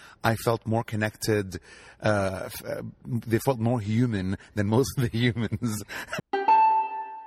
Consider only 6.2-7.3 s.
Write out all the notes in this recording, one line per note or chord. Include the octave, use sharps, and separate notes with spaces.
G4
A5